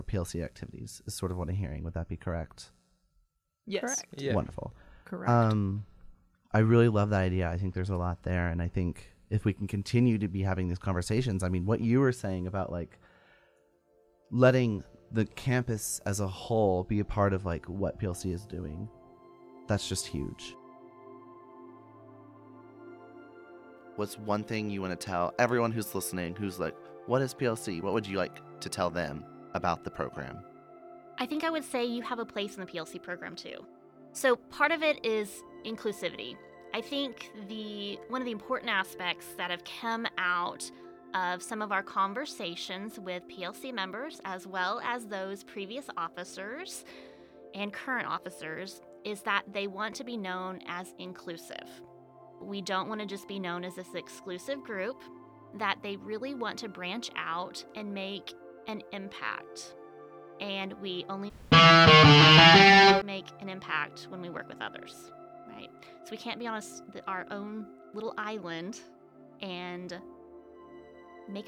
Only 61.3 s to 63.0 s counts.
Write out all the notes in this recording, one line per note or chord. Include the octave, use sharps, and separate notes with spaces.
E3
D#3
D3
D#3
E3
G3